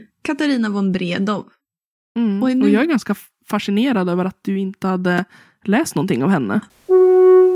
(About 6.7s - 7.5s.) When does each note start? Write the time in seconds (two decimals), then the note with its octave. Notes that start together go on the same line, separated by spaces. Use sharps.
6.90 F#4